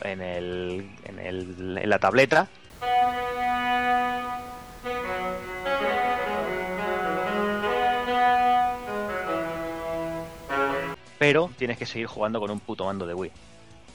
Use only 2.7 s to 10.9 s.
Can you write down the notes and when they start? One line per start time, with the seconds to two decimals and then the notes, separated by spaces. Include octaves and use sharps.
2.81 B3
3.02 B3
4.83 B3
5.03 F#3
5.43 F#3
5.64 C#4
5.78 G#3
5.84 B3
6.04 B3
6.17 F#3
6.24 G#3
6.35 E3
6.45 F#3
6.76 G#3
6.85 F#3
7.03 E3
7.14 F#3
7.25 G#3
7.61 G#3
7.66 B3
8.06 B3
8.86 G#3
9.07 F#3
9.27 E3
9.47 E3
10.48 C#3
10.68 E3